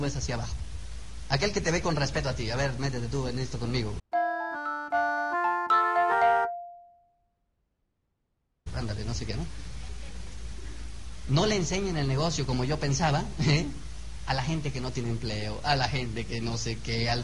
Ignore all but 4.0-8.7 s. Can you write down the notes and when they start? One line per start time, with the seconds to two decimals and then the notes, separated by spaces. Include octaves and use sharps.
4.13 E4 F5
4.40 A5
4.52 D4
4.66 E6
4.92 D4 F5
5.18 F5
5.31 F4
5.44 A5
5.70 F4 A4 E6
5.96 F5
6.09 G4 A#4
6.22 F5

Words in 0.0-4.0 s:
ves hacia abajo. Aquel que te ve con respeto a ti. A ver, métete tú en esto conmigo.